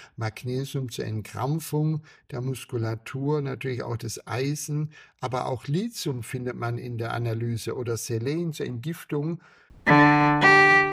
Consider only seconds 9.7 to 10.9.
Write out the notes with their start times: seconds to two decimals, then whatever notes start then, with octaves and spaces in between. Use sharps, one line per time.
9.87 D3
10.41 G4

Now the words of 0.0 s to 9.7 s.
Magnesium zur Entkrampfung der Muskulatur, natürlich auch das Eisen, aber auch Lithium findet man in der Analyse oder Selen zur Entgiftung